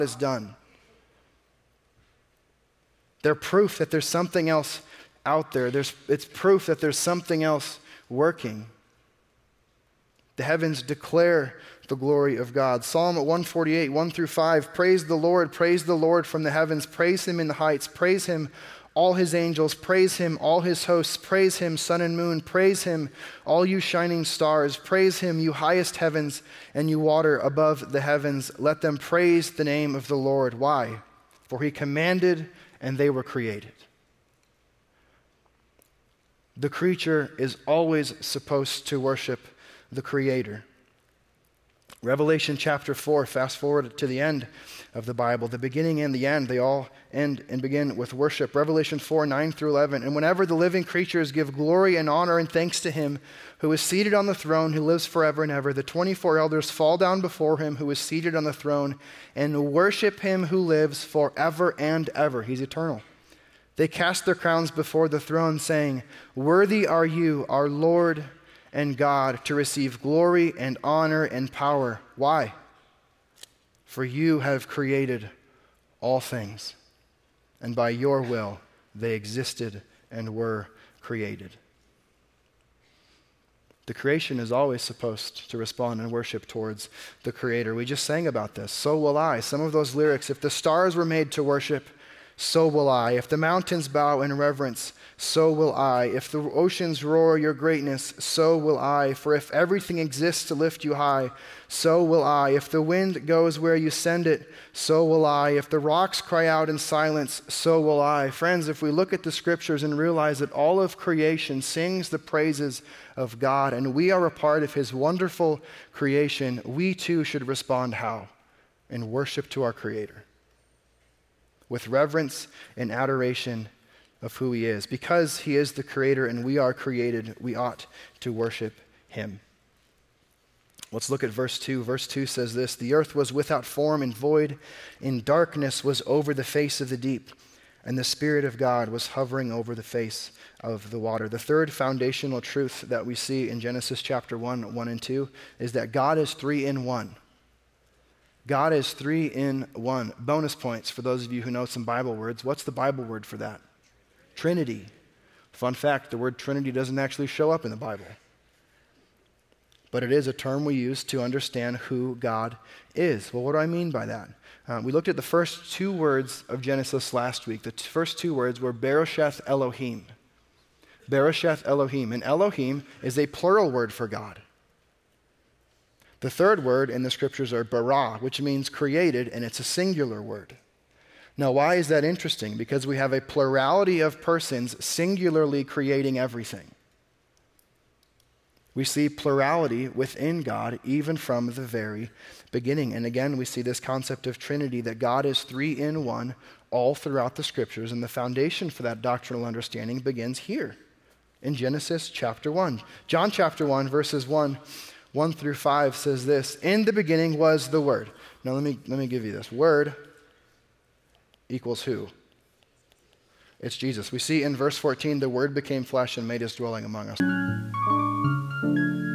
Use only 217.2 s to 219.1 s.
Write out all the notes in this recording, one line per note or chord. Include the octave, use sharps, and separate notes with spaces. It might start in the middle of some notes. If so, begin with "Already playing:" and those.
Already playing: A2 F#3 C#4 F#6 G#6
F6
A2
C#6
D6
G#3 D4 C#6
D6
C#3 F6
F6
F3 A3 D4
G#6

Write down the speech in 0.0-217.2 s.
has done. They're proof that there's something else out there. There's, it's proof that there's something else working. The heavens declare the glory of God. Psalm 148, 1 through 5 Praise the Lord, praise the Lord from the heavens, praise him in the heights, praise him, all his angels, praise him, all his hosts, praise him, sun and moon, praise him, all you shining stars, praise him, you highest heavens, and you water above the heavens. Let them praise the name of the Lord. Why? For he commanded, and they were created. The creature is always supposed to worship the Creator. Revelation chapter 4, fast forward to the end of the Bible. The beginning and the end, they all end and begin with worship. Revelation 4, 9 through 11. And whenever the living creatures give glory and honor and thanks to him who is seated on the throne, who lives forever and ever, the 24 elders fall down before him who is seated on the throne and worship him who lives forever and ever. He's eternal. They cast their crowns before the throne, saying, Worthy are you, our Lord and God, to receive glory and honor and power. Why? For you have created all things, and by your will they existed and were created. The creation is always supposed to respond in worship towards the Creator. We just sang about this. So will I. Some of those lyrics, if the stars were made to worship, so will I. If the mountains bow in reverence, so will I. If the oceans roar your greatness, so will I. For if everything exists to lift you high, so will I. If the wind goes where you send it, so will I. If the rocks cry out in silence, so will I. Friends, if we look at the scriptures and realize that all of creation sings the praises of God and we are a part of his wonderful creation, we too should respond how? In worship to our Creator with reverence and adoration of who He is. Because He is the Creator and we are created, we ought to worship Him. Let's look at verse 2. Verse 2 says this The earth was without form and void, and darkness was over the face of the deep, and the Spirit of God was hovering over the face of the water. The third foundational truth that we see in Genesis chapter 1, 1 and 2 is that God is three in one. God is three in one. Bonus points for those of you who know some Bible words. What's the Bible word for that? Trinity. Fun fact the word Trinity doesn't actually show up in the Bible. But it is a term we use to understand who God is. Well, what do I mean by that? Uh, we looked at the first two words of Genesis last week. The t- first two words were Berosheth Elohim. Berosheth Elohim. And Elohim is a plural word for God. The third word in the scriptures are bara, which means created, and it's a singular word. Now, why is that interesting? Because we have a plurality of persons singularly creating everything. We see plurality within God even from the very beginning. And again, we see this concept of Trinity that God is three in one all throughout the scriptures. And the foundation for that doctrinal understanding begins here in Genesis chapter 1. John chapter 1, verses 1 1 through 5 says this In the beginning was the Word. Now, let me, let me give you this. Word equals who? It's Jesus. We see in verse 14, the Word became flesh and made his dwelling among us.